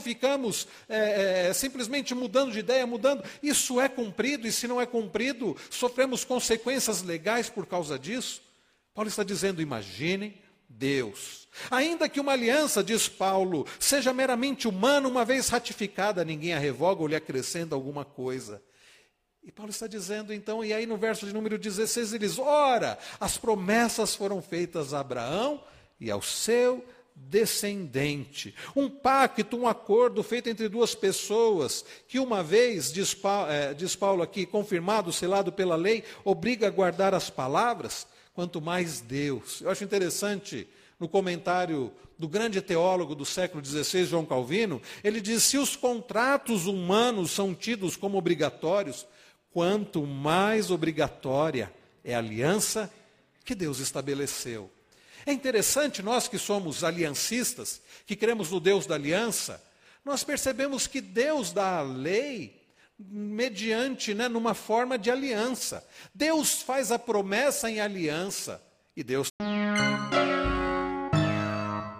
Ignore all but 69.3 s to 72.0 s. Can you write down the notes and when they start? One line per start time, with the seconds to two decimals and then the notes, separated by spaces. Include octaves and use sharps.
69.40 G#3
69.76 C#3 F#6 C7
70.12 F#3 C#4 D5 E5 F5
70.44 G#1
71.13 G#2 D#3 E5 A6